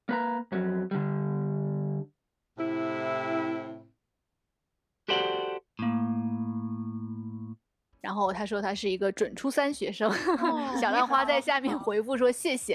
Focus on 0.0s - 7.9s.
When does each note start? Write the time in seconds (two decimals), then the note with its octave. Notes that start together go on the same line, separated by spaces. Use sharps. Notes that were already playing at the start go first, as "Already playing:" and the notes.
0.09 A#3 B4 A#5
0.52 F2 F#3
0.91 D3 G3
2.58 A2 C3 C4 E4
5.08 F#4 G4 A4 C5 D5 F#5
5.79 A2 A#3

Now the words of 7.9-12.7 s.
然后他说他是一个准初三学生。小浪花在下面回复说谢谢。